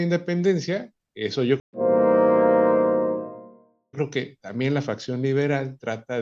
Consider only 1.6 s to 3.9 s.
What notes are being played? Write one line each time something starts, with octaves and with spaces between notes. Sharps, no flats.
A1 B2 G3 A#3 D#4 C5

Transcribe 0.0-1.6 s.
independencia, eso yo